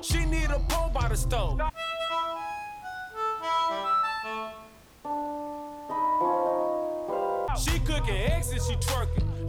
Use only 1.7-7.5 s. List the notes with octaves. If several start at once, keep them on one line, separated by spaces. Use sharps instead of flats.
E5
E5
E4
G#5
F#5
A4
E4
G3
E6
A5
A3
D4
D#4 D#5 E5 B5
F3 C#4
D#4
G3 B4 C5 F5